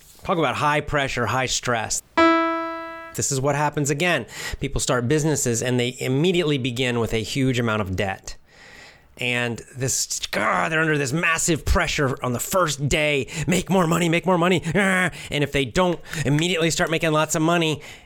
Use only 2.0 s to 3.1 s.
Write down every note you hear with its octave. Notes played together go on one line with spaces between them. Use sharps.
E4